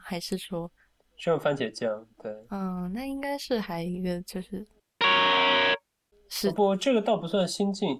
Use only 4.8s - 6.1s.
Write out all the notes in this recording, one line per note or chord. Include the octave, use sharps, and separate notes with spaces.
A#4 C#5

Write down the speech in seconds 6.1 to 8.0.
是不，这个倒不算新进。